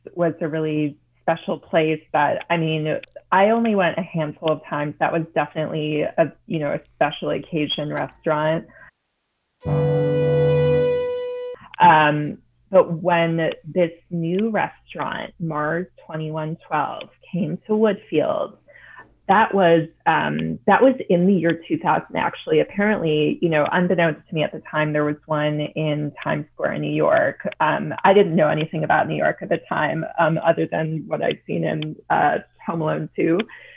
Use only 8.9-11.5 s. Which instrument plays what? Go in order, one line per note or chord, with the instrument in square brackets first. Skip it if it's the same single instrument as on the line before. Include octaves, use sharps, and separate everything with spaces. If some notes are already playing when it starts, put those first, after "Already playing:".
[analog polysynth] E2 G2 D3 [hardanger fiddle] B4